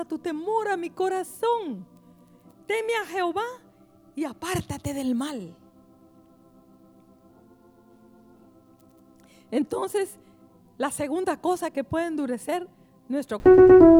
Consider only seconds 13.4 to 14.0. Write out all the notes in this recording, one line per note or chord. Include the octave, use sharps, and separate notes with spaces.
F#4
F#4
F#4
E4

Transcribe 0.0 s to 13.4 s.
tu temor a mi corazón. Teme a Jehová y apártate del mal. Entonces, la segunda cosa que puede endurecer nuestro